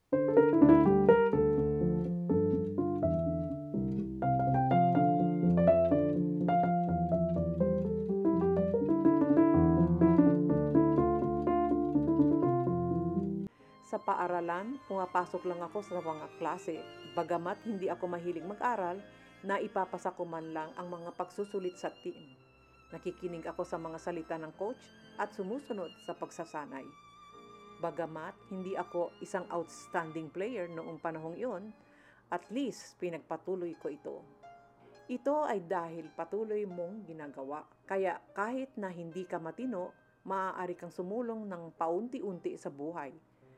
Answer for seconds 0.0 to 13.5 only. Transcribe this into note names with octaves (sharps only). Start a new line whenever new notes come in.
D3 C5
A4
D3 A#4
E4
D2 D4
E4
G3 G4
G3 A#4
D2 A4
D2
F3
F3
G2 A4
G2
D3 F4
E2 E5
D3
D3
C2
C2
C3 F5
F5
C3
G5
F3 F5
D3 F5
F3
F2
D5
F3 E5
D3 D5
F3
F3
F5
F3 F5
E2 F5
F3 E5
E2 D5
G3 C5
G3 A4
G3 G4
E4
F2
G4
G3 D5
A#4
D3
E4
D3 E4
D4
D3
E4
E2
F3
F3 E4
D4
D3
D2 D4
D3 E4
D2 F4
D2 F4
D3 F4
D3 F4
D2 D4
E4
D3 D4
E4
C3 F4
F2 F4
E3
G3